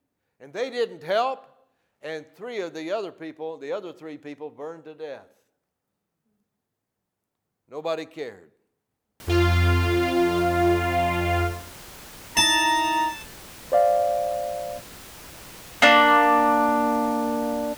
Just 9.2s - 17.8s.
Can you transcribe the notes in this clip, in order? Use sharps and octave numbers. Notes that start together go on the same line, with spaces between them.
F2 F4 F5
D#4 E4 A5 A#5
C5 D5 F5
A#3 D4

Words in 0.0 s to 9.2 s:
and they didn't help. And three of the other people, the other three people, burned to death. Nobody cared.